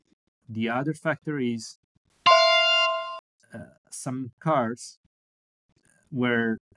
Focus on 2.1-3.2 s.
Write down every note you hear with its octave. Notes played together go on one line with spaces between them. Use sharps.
E5 F5 C6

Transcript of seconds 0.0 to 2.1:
the other factor is